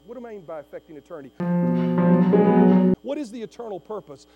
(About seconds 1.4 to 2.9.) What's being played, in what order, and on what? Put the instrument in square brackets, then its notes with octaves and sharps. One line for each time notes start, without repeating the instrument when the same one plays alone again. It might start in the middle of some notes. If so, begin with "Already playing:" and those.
Already playing: [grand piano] F3
B2
F3
B2 F#3
F#3
G#3
B3
B2 F#3
F#3